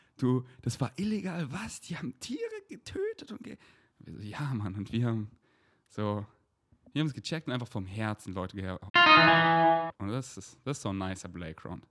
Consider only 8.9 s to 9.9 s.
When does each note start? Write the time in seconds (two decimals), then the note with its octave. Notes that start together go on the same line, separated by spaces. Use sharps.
8.96 F4
9.06 D#4
9.17 E3
9.28 E3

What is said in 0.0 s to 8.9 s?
du, das war illegal, was? Die haben Tiere getötet und ge wir so, ja, Mann, und wir haben so, wir haben es gecheckt und einfach vom Herzen Leute gehört.